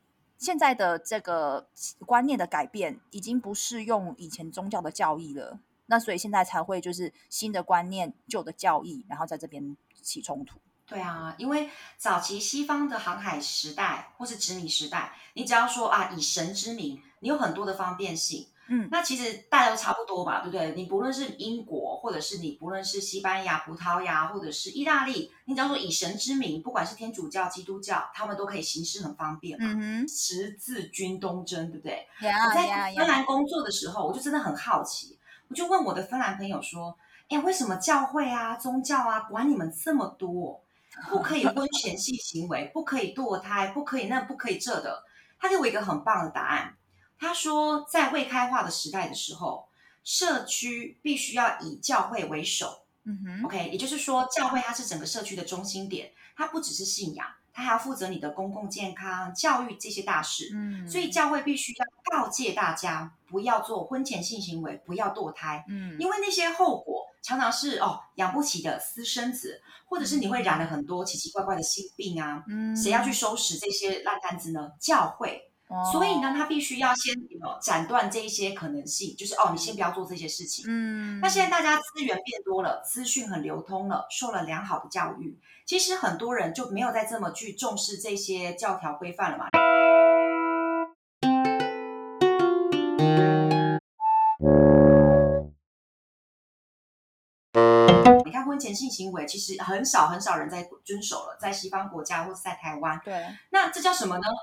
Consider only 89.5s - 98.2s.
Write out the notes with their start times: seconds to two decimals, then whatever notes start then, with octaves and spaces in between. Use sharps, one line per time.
89.54 E4 B4 E5 F5
91.23 C4
91.45 A4
91.60 B4
92.21 F#4
92.39 F4
92.72 D4
92.99 D#3
93.17 F#3
93.51 G#5
94.00 A5
94.42 D2 C#5
97.56 A#2
97.88 F3
98.06 B3